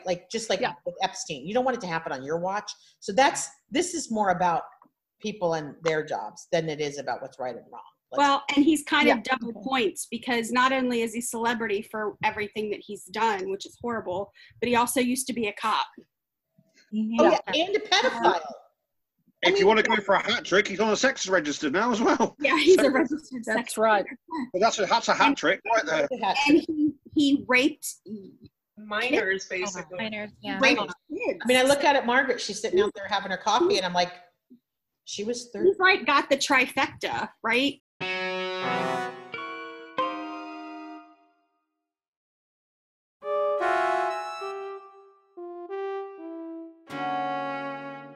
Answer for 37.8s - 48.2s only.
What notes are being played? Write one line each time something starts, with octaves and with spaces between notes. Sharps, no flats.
F#3
C3 E3 B3 F#4
E4 A#4 C#6 F#6
D#4 G4 C5 F5 C6 D#6 F7
G#4 D5
F4 F#4 E5 G#5
E6
G4
F4
G4
E4
D3 A#3 C#4 F#4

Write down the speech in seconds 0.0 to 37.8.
Like just like Yeah. with Epstein, you don't want it to happen on your watch. So that's this is more about people and their jobs than it is about what's right and wrong. Let's- Well, and he's kind Yeah. of double points because not only is he celebrity for everything that he's done, which is horrible, but he also used to be a cop. Mm-hmm. oh yeah, and a pedophile. Uh-huh. If you want to go for a hat trick, he's on a sex register now as well. Yeah, he's So- a registered sex That's right. But that's a that's a hat trick right there. And he, he raped Minors, basically. Minors, yeah. Right. kids. I mean, I look at it, Margaret. She's sitting out there having her coffee, and I'm like, she was thirty. he's like got the trifecta, right?